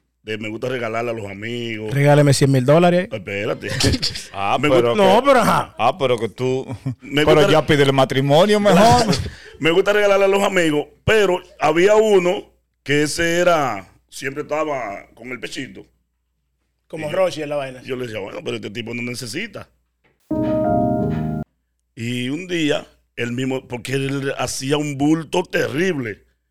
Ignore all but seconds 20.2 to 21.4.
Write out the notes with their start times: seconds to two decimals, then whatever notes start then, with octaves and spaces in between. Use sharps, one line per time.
20.31 C2 A#2 G#3 D#4
20.47 D#5
20.64 C2 A#2 G#3 F5
20.98 D#2 D#3 G#3